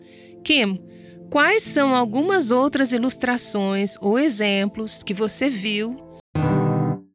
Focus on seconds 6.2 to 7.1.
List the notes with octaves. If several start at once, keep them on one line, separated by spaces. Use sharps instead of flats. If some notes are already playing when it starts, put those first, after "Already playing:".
B2 D3 D#3 G3 D4